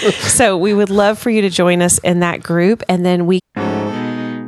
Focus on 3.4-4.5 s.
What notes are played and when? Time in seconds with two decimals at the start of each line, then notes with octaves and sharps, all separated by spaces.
3.57 G#2 F3 A3 C#4 F#4 A4
3.90 B2 G#3 B3 D#4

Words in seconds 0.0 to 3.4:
so we would love for you to join us in that group and then we